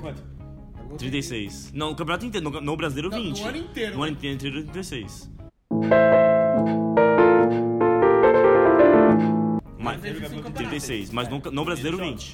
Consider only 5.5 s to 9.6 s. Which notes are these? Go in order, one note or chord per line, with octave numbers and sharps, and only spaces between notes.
A2 E3
C5 E5
C5 E5
A2 E3
A#4 D5
F4 A4
A#2
F4 A4
G4 A#4
A#2 A4 C5
A4 C5
G4 A#4
F4 A4
E4 G4
D4 F4
A3
A2 E3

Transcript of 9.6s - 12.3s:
Mas, vezes cinco campeonatos. 36. Mas no, no brasileiro, Menos 20.